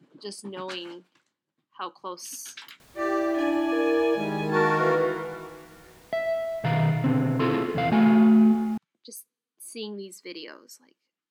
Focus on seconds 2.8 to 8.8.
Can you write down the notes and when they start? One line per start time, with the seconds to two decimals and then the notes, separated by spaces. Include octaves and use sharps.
2.97 E4 G4 D5
3.37 D4 D5 G#5
3.72 A#4
4.17 D#3 G3 G#3
4.51 A#3 F#4 A#4 A5
4.80 E3 B4
6.13 E5
6.64 B2 D#3 F5 A#5
7.04 B2 D3 C4
7.39 E4 F4 G#4 A4 C6
7.74 E2 C3 F5
7.92 A3 F#4 G#5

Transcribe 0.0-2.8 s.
just knowing how close